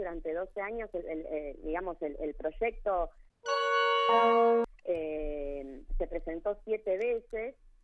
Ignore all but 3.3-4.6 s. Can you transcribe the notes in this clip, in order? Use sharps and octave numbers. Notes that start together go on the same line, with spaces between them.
A#4 C#5 F#6
A#3